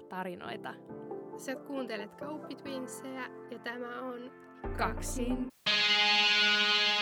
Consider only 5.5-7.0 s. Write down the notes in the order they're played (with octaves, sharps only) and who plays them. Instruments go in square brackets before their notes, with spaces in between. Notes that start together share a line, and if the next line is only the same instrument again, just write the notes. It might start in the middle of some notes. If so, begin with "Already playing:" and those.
[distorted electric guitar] G#3 G#4